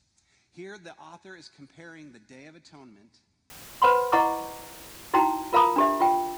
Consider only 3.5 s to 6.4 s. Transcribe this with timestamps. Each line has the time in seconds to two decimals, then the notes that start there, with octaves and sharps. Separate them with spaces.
3.82 B4 C5 F#5 B5 C6
4.12 E4 D#5 F#5 A#5 C#6 D6
5.14 D#4 E4 F#4 G5 A#5
5.53 F4 A#4 F5 A#5 B5 D#6
5.76 D4 G4 E5
6.01 F4 G5